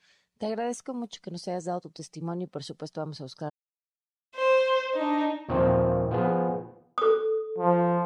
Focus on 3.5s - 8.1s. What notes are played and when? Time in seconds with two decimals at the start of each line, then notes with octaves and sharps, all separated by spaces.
4.35 C5
4.94 D4 D#4
5.49 D#2 A#2 D#3 F3 C4 E5
6.11 F3 B3 G#4
6.98 A4 D#6
7.59 F3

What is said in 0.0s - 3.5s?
Te agradezco mucho que nos hayas dado tu testimonio y por supuesto vamos a buscar